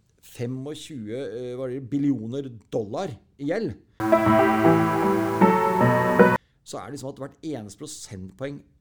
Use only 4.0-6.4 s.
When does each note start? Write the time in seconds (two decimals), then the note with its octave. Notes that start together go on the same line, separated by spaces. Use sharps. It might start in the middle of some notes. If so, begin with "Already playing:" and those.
Already playing: A2
4.12 E4
4.26 A2
4.39 G4
4.65 E3
5.02 G3
5.41 F#3 A4
5.81 B2
6.19 F#3 B4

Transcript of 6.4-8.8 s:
så er det liksom at hvert eneste prosentpoeng